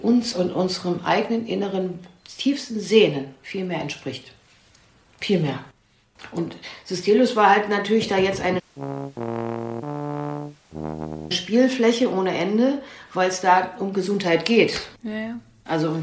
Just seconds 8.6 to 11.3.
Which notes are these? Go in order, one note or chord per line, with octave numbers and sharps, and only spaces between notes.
C#3
A#2
D3
D#2